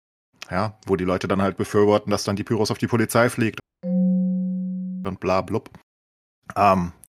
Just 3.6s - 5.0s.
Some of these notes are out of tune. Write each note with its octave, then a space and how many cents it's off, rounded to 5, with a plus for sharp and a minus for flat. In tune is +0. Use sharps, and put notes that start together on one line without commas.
F#3 +0 C5 +0